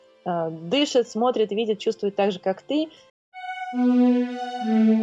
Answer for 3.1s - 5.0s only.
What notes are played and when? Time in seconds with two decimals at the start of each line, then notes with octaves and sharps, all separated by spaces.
3.32 F#5
3.72 B3
4.25 F#5
4.60 A3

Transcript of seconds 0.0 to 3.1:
дышит, смотрит, видит, чувствует так же, как ты,